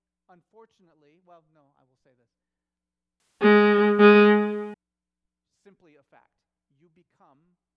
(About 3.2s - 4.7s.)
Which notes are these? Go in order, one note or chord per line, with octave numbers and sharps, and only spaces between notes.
G#3
G#3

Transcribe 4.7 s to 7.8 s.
simply a fact. You become